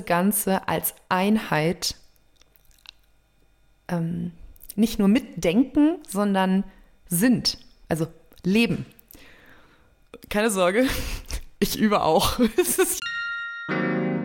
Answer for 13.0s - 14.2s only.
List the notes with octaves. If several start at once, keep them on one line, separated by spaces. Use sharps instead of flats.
F6 A#6
D#3 F#3 G3 A#3 C4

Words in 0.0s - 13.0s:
Ganze als Einheit ähm, nicht nur mitdenken, sondern sind, also leben. Keine Sorge, ich übe auch. Es ist